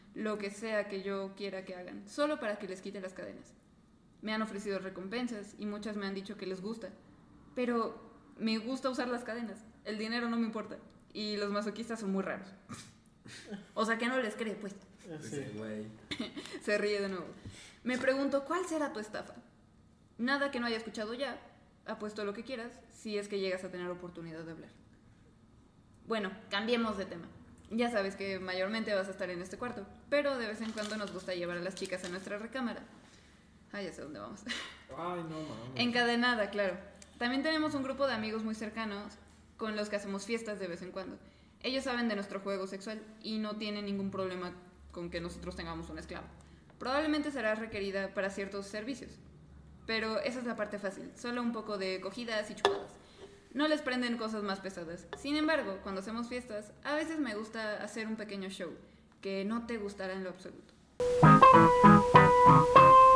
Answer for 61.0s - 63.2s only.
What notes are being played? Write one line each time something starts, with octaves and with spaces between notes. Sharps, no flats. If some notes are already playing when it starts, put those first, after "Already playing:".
Already playing: B4
D#2 D#3 G#3 C4
C5
B1 A2 E3 B4
G2 E3 G#3
F#2 D#3 G3 B3 B4
F2 C3 D#3
F2 C#3 F3 C5